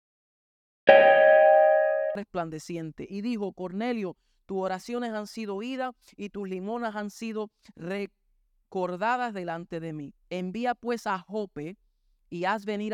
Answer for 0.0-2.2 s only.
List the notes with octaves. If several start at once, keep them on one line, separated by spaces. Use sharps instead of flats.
C#5 D#5 G5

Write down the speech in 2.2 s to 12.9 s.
resplandecientes y dijo, Cornelio, tus oraciones han sido oídas y tus limonas han sido recordadas delante de mí. Envía pues a Jope y haz venir